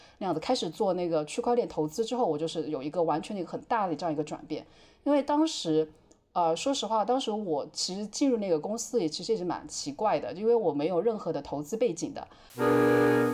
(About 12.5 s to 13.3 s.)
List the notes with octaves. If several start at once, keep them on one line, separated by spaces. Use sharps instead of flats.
B2 B3 D4 G#4 A#4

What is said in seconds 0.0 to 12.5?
那样子开始做那个区块链投资之后，我就是有一个完全的一个很大的这样一个转变。因为当时，呃，说实话，当时我其实进入那个公司也其实也是蛮奇怪的，因为我没有任何的投资背景的，